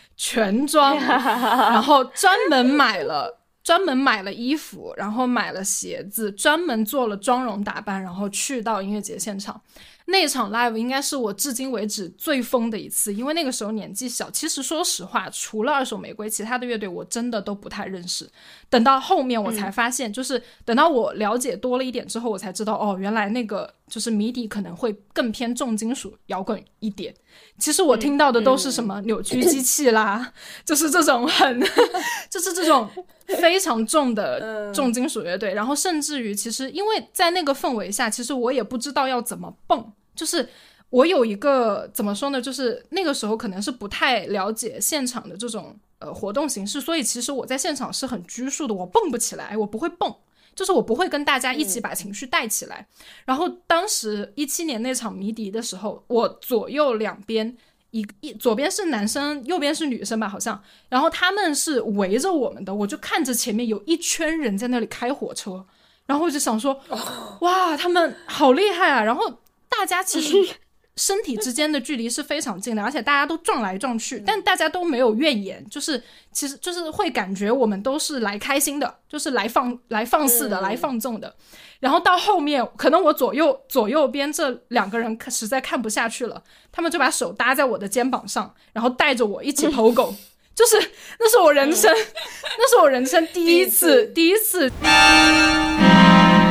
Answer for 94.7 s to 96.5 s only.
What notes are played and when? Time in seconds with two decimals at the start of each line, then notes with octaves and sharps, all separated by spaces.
94.83 D#4 D5 G5 A5 F6
95.77 F3 G3 G#3 C4 D#4 F4